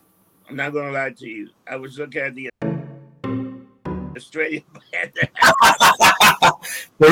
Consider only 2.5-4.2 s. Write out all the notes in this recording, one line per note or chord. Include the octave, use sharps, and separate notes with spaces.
C#3 E3 A3
A#2 G3 C4
D#2 D3 F#3 B3